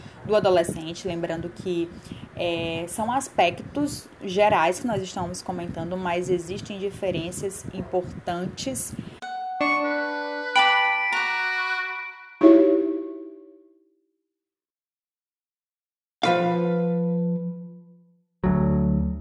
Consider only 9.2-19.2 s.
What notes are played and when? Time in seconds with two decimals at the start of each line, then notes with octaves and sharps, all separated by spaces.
9.22 F#5
9.61 D4 C#6
9.84 B4
10.56 G5 A5 B5 D6 D7
11.12 F#4 A#5 D6
12.41 D#4 E4 F#4 G4 C#5 E5
16.23 F3 B4 F5
18.44 D2 F#3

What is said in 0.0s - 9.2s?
do adolescente, lembrando que é, são aspectos gerais que nós estamos comentando, mas existem diferenças importantes,